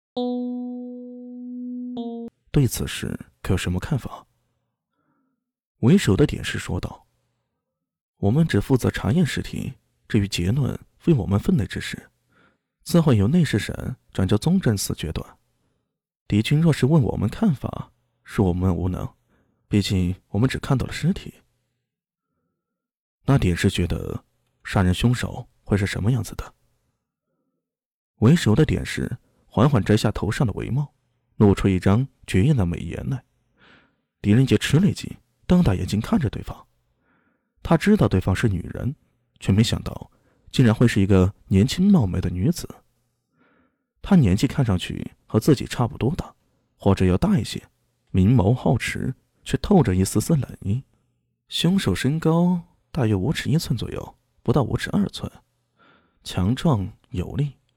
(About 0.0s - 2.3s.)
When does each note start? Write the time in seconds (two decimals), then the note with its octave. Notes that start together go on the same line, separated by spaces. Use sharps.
0.17 B3
1.97 A#3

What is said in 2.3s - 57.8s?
对此事可有什么看法？”为首的典士说道：“我们只负责查验尸体，至于结论，非我们分内之事，自会由内侍审转交宗正司决断。敌军若是问我们看法，恕我们无能，毕竟我们只看到了尸体。”那典士觉得。杀人凶手会是什么样子的？为首的点石缓缓摘下头上的帷帽，露出一张绝艳的美颜来。狄仁杰吃了一惊，瞪大眼睛看着对方。他知道对方是女人，却没想到竟然会是一个年轻貌美的女子。她年纪看上去和自己差不多大，或者要大一些，明眸皓齿，却透着一丝丝冷意。凶手身高大约五尺一寸左右。不到五尺二寸，强壮有力，